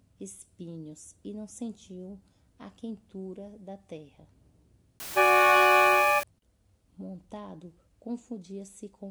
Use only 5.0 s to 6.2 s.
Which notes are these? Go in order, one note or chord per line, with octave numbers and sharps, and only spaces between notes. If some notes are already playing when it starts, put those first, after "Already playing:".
F#4 D5 G#5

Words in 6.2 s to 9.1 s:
Montado, confundia-se com